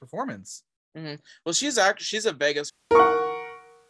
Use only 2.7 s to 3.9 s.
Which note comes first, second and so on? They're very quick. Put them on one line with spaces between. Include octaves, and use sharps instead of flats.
A#4 C#6 F#5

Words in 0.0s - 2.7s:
performance. Mm-hmm. Well, she's actually, she's a Vegas